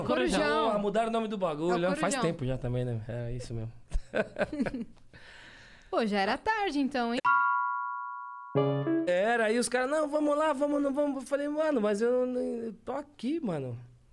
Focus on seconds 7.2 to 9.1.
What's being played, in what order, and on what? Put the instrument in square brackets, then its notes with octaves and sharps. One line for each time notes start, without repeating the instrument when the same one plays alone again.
[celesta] B5 C#6 F6
[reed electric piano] C#3 G#4 D5
E4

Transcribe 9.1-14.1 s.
Era, aí os caras, não, vamos lá, vamos, não vamos. Eu falei, mano, mas eu, eu tô aqui, mano.